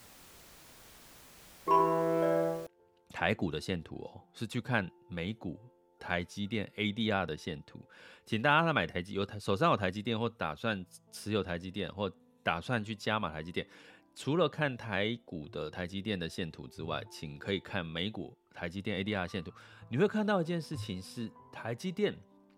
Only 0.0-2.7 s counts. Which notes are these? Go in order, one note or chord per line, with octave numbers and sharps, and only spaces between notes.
E3 G4 B5
D5